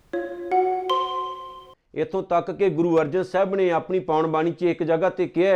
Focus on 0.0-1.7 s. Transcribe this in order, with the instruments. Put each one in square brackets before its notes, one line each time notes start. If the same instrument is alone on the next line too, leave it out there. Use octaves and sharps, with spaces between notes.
[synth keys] F4 [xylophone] C#5
[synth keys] F#4 [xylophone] F#5
[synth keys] C5 [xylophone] C6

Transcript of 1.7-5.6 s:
ਇਥੋਂ ਤੱਕ ਕਿ ਗੁਰੂ ਅਰਜਨ ਸਾਹਿਬ ਨੇ ਆਪਣੀ ਪਾਉਣ ਬਾਣੀ 'ਚ ਇੱਕ ਜਗ੍ਹਾ ਤੇ ਕਿਹਾ